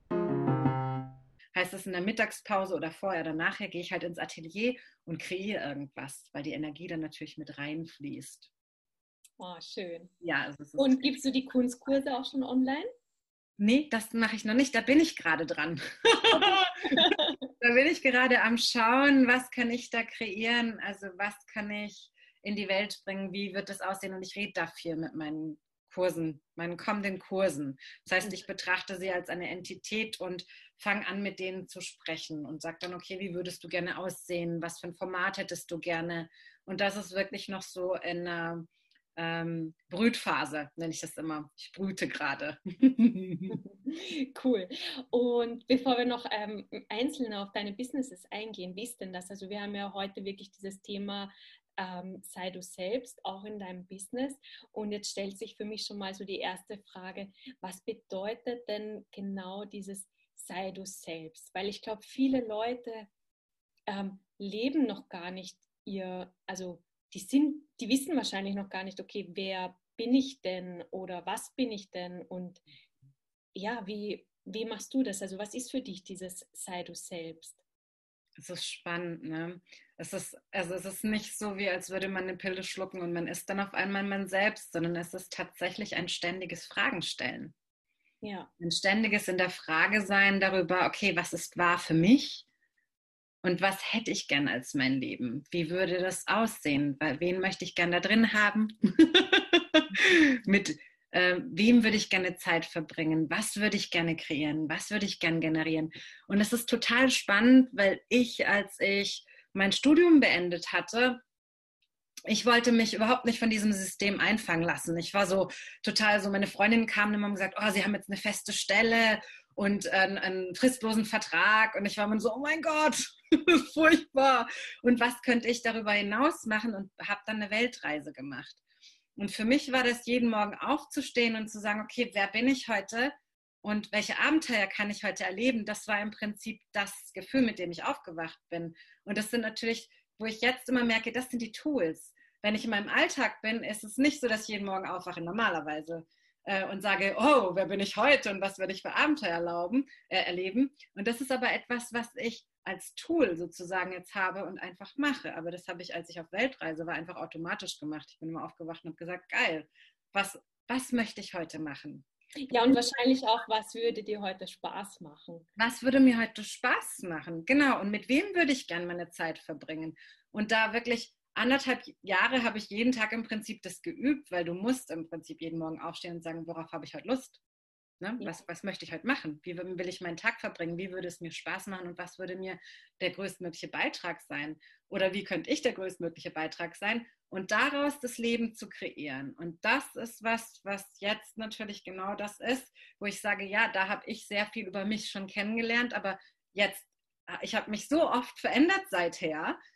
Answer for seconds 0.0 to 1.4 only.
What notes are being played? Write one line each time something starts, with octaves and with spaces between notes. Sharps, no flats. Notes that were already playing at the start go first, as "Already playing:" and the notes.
F3 G#3
C#3 F3
C3 D#3
C3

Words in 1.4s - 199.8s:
heißt es in der Mittagspause oder vorher oder nachher gehe ich halt ins Atelier und kreiere irgendwas, weil die Energie dann natürlich mit reinfließt. Oh, schön. Ja, also Und gibst du die Kunstkurse auch schon online? Nee, das mache ich noch nicht. Da bin ich gerade dran. da bin ich gerade am Schauen, was kann ich da kreieren? Also was kann ich in die Welt bringen? Wie wird das aussehen? Und ich rede da viel mit meinen Kursen, meinen kommenden Kursen. Das heißt, ich betrachte sie als eine Entität und fange an, mit denen zu sprechen und sage dann, okay, wie würdest du gerne aussehen? Was für ein Format hättest du gerne? Und das ist wirklich noch so in einer ähm, Brütphase, nenne ich das immer. Ich brüte gerade. cool. Und bevor wir noch ähm, einzeln auf deine Businesses eingehen, wie ist denn das? Also wir haben ja heute wirklich dieses Thema ähm, sei du selbst, auch in deinem Business. Und jetzt stellt sich für mich schon mal so die erste Frage, was bedeutet denn genau dieses sei du selbst? Weil ich glaube, viele Leute ähm, leben noch gar nicht ihr, also die sind, die wissen wahrscheinlich noch gar nicht, okay, wer bin ich denn oder was bin ich denn und ja, wie, wie machst du das? Also was ist für dich dieses sei du selbst? Es ist spannend, ne? Es ist, also es ist nicht so, wie als würde man eine Pille schlucken und man ist dann auf einmal man selbst, sondern es ist tatsächlich ein ständiges Fragenstellen. Ja. Ein ständiges in der Frage sein darüber, okay, was ist wahr für mich? Und was hätte ich gern als mein Leben? Wie würde das aussehen? Wen möchte ich gern da drin haben? Mit äh, wem würde ich gerne Zeit verbringen? Was würde ich gerne kreieren? Was würde ich gern generieren? Und es ist total spannend, weil ich, als ich mein Studium beendet hatte, ich wollte mich überhaupt nicht von diesem System einfangen lassen. Ich war so total so, meine Freundinnen kamen immer und gesagt, oh, sie haben jetzt eine feste Stelle und einen, einen fristlosen Vertrag. Und ich war immer so, oh mein Gott, furchtbar. Und was könnte ich darüber hinaus machen? Und habe dann eine Weltreise gemacht. Und für mich war das jeden Morgen aufzustehen und zu sagen, okay, wer bin ich heute? Und welche Abenteuer kann ich heute erleben? Das war im Prinzip das Gefühl, mit dem ich aufgewacht bin. Und das sind natürlich, wo ich jetzt immer merke, das sind die Tools. Wenn ich in meinem Alltag bin, ist es nicht so, dass ich jeden Morgen aufwache, normalerweise äh, und sage, oh, wer bin ich heute und was werde ich für Abenteuer erlauben, äh, erleben. Und das ist aber etwas, was ich als Tool sozusagen jetzt habe und einfach mache. Aber das habe ich, als ich auf Weltreise war, einfach automatisch gemacht. Ich bin immer aufgewacht und habe gesagt, geil, was, was möchte ich heute machen? Ja, und wahrscheinlich auch, was würde dir heute Spaß machen? Was würde mir heute Spaß machen? Genau. Und mit wem würde ich gerne meine Zeit verbringen? Und da wirklich anderthalb Jahre habe ich jeden Tag im Prinzip das geübt, weil du musst im Prinzip jeden Morgen aufstehen und sagen, worauf habe ich heute Lust? Ne? Ja. Was, was möchte ich heute machen? Wie will ich meinen Tag verbringen? Wie würde es mir Spaß machen und was würde mir der größtmögliche Beitrag sein? Oder wie könnte ich der größtmögliche Beitrag sein? Und daraus das Leben zu kreieren. Und das ist was, was jetzt natürlich genau das ist, wo ich sage, ja, da habe ich sehr viel über mich schon kennengelernt, aber jetzt, ich habe mich so oft verändert seither